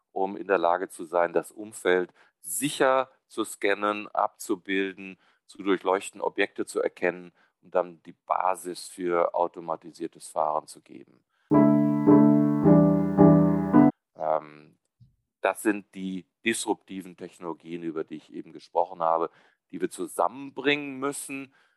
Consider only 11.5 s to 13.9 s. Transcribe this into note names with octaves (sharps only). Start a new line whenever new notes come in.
D3 A3 E4
D3 A3 E4
E2 E3 G3 D4
E2 E3 G3 D4
D3 B3 E4